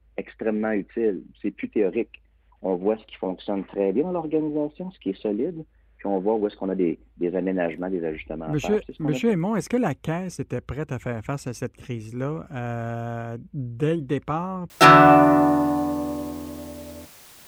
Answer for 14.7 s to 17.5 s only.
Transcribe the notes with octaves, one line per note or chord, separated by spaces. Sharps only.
E2 D3 B3 D4 F#4 E5